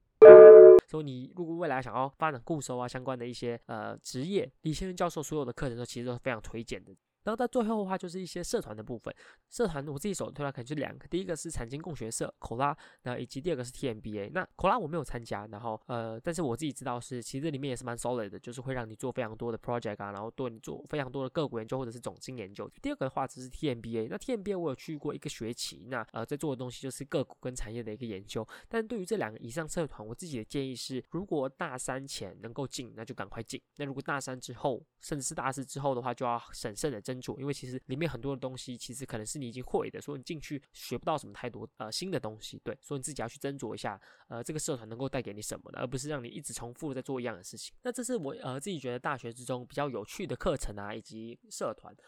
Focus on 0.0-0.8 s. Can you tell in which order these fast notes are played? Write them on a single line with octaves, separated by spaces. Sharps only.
A4 D#5 F#4